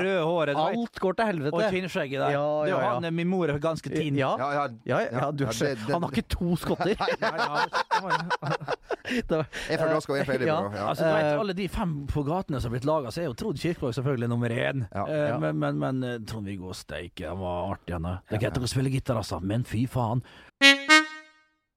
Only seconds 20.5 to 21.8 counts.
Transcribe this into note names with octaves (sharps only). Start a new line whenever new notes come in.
C#4
D#4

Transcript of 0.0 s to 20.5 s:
røde håret. du. Alt går til helvete. Og kinnskjegget der. Ja, det ja, var ja. han, eh, min mor er ganske tinn. Ja, Ja, ja, ja, ja, du ja, har det- det- Han har ikke to skotter. nei, ja. En fra Glasgow og en fra Ja. Ja. Altså, du vet, Eh, alle de fem på gatene som har blitt laga, så er jo Trond Kirkevåg selvfølgelig nummer én. Ja. Eh, Ja. Men, men, men eh, Trond-Viggo Steike, han var artig, han. Det er greit å spille gitar, altså, men fy faen.